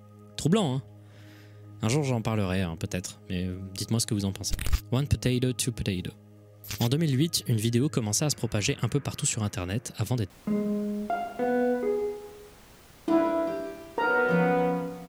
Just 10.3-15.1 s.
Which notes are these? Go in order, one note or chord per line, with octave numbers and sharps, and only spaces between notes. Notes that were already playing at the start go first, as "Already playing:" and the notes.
G#3
F5
B3
G#4
D4 E4 A#4 B4
G4
F#3 B3 A#4 A#5
F3 C#4